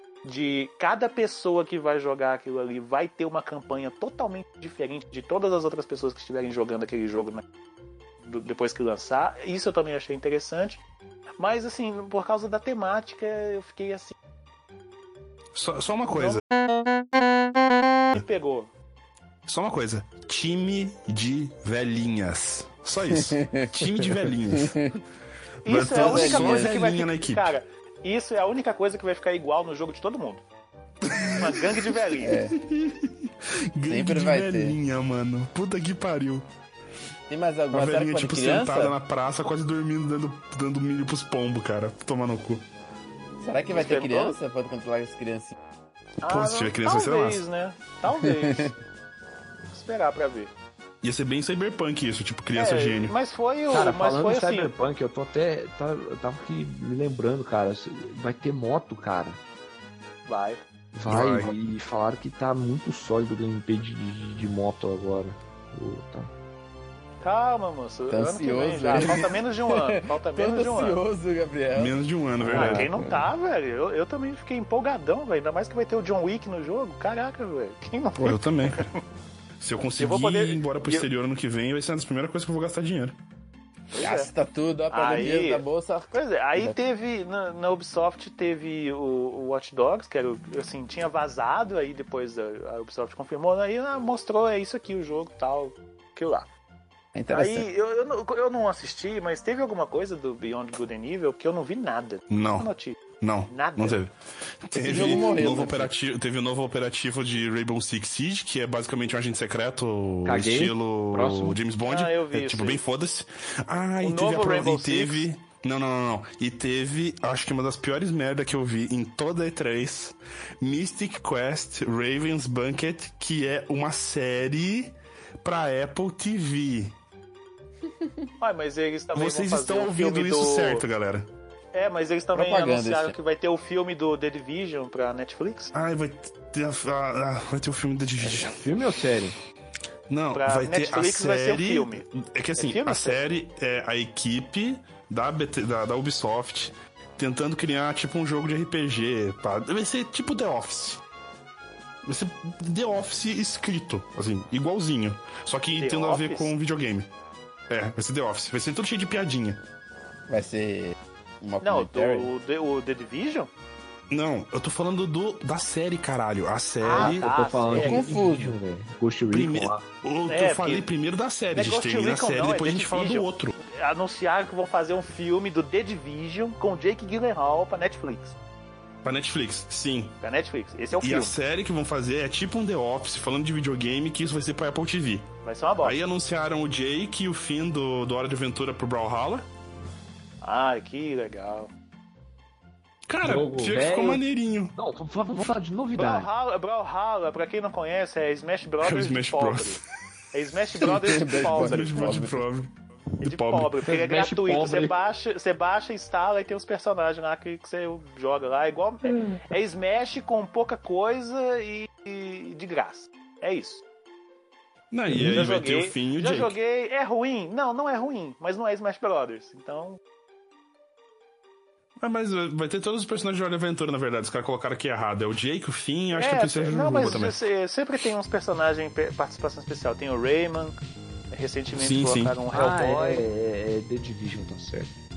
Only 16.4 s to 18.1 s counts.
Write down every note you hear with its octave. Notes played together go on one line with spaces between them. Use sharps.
B3
A#3
B3
C4
B3
C4
B3
C4